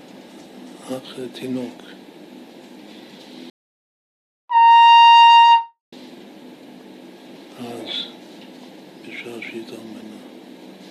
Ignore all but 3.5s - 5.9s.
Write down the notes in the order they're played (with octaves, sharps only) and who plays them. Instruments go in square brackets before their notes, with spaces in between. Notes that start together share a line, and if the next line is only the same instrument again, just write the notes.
[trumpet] A#5